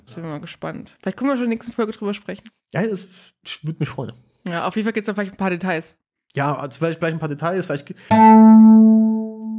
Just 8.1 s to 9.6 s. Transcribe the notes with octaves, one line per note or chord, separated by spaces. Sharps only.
A3